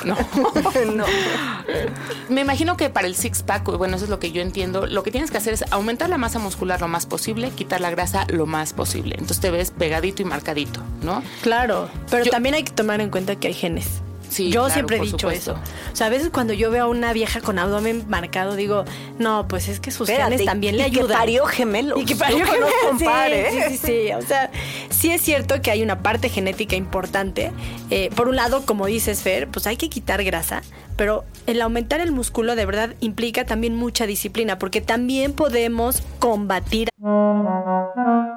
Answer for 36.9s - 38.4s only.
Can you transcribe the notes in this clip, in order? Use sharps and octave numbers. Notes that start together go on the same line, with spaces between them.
G#3
G#3
F#3
F#3
B3
A#3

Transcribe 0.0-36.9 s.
No. no. Me imagino que para el six pack, bueno, eso es lo que yo entiendo, lo que tienes que hacer es aumentar la masa muscular lo más posible, quitar la grasa lo más posible. Entonces te ves pegadito y marcadito, ¿no? Claro, pero yo, también hay que tomar en cuenta que hay genes. Sí, yo claro, siempre he dicho supuesto. eso. O sea, a veces cuando yo veo a una vieja con abdomen marcado, digo, no, pues es que sus Espérate, genes también le y que ayudan. parió gemelos. Y que parió conozco gemelos. un par, Sí, ¿eh? sí, sí, sí. O sea, sí es cierto que hay una parte genética importante. Eh, por un lado, como dices, Fer, pues hay que quitar grasa, pero el aumentar el músculo de verdad implica también mucha disciplina, porque también podemos combatir